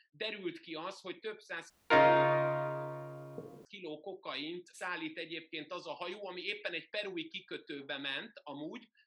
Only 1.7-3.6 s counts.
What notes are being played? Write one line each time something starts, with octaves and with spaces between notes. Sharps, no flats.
C#3 D#4 F4 A#4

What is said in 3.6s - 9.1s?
kiló kokaint szállít egyébként az a hajó, ami éppen egy perui kikötőbe ment amúgy,